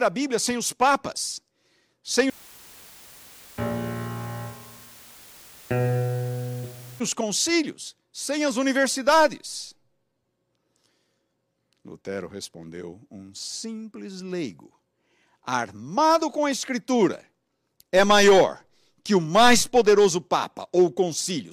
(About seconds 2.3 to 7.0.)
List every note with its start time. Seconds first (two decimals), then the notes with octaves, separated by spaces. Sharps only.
3.58 D#1 A#1
5.71 B2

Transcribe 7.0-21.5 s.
os concílios, sem as universidades. Lutero respondeu: um simples leigo, armado com a Escritura, é maior que o mais poderoso Papa ou concílio